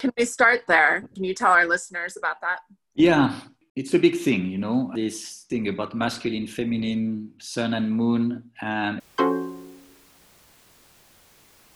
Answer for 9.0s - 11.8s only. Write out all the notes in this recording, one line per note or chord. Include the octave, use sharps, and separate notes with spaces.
F3 C#4 F#4 A4 C6 G6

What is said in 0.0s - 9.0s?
Can we start there? Can you tell our listeners about that? Yeah, it's a big thing, you know, this thing about masculine, feminine, sun and moon, and